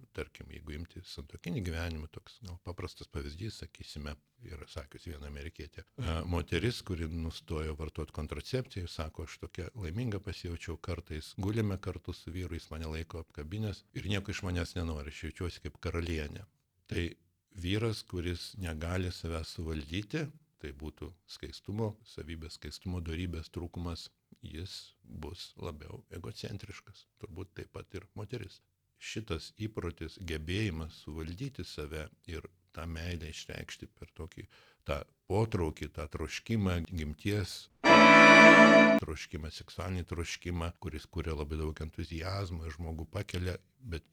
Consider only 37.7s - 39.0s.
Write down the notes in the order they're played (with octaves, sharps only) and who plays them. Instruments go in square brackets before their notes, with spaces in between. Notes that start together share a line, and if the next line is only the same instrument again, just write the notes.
[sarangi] E3 [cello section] A3 C#4 [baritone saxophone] D4 [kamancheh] E4 B4